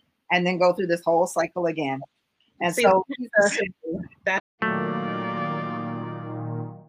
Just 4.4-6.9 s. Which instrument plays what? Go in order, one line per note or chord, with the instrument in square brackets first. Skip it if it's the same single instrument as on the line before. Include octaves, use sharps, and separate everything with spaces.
[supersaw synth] A#2 D#3 [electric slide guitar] F#3 [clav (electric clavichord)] A3 [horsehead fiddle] A#3 D5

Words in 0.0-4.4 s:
and then go through this whole cycle again. And See, so that